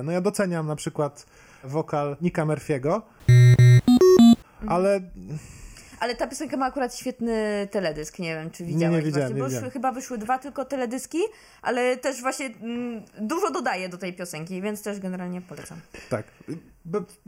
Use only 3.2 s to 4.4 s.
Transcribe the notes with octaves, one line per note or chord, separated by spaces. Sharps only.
B2
B2
B3
F#4
A#3